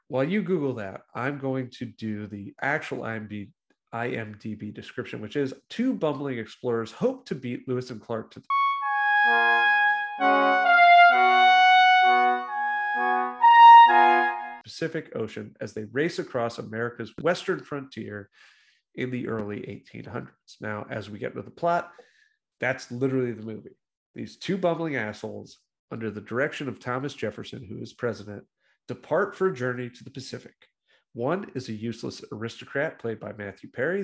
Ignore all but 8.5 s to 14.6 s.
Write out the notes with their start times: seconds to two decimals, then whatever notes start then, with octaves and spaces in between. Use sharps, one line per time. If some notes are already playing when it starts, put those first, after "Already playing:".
Already playing: C#6
8.81 G#5
9.26 A#3 F4
10.18 G#3 C#4 F#4 F#5
10.64 F5
11.10 B3 F#4 F#5
12.02 B3 F#4
12.48 G#5
12.95 B3 F#4
13.42 A#5
13.87 B3 F4 G#5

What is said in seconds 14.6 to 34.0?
Pacific Ocean as they race across America's western frontier in the early 1800s. Now, as we get into the plot, that's literally the movie. These two bumbling assholes under the direction of Thomas Jefferson, who is president, depart for a journey to the Pacific. One is a useless aristocrat, played by Matthew Perry.